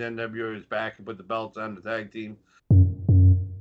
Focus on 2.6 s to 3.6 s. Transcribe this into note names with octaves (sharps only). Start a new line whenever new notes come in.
F#2
F#2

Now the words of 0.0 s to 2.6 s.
NWA was back and put the belts on the tag team,